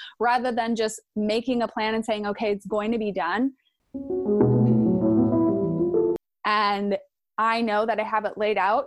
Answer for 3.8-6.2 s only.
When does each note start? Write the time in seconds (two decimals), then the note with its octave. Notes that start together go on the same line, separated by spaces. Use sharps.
3.94 C#4
4.10 F#4
4.25 G#3
4.40 B2
4.56 A3
4.70 A2
4.86 F#3
5.01 A2
5.17 B3
5.32 E4
5.48 G3
5.63 E3
5.78 F4
5.94 A4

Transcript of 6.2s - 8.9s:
And I know that I have it laid out.